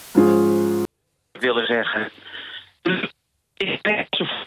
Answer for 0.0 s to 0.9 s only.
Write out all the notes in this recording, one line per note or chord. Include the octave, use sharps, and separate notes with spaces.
G#2 F3 C#4 F4 G#4